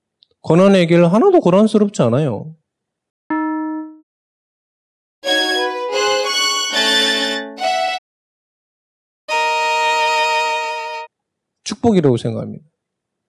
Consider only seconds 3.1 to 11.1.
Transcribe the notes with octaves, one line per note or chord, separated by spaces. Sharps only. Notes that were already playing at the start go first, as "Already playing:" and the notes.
D#4
D#4 F#4 C#5 G#6
B4
G#4 C5 F#6
C#6 F#6
A3 C#4 F#6 G6 A6 A#6
E5 F#5
A#4 D#5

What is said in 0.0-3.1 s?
고난의 길 하나도 고난스럽지 않아요.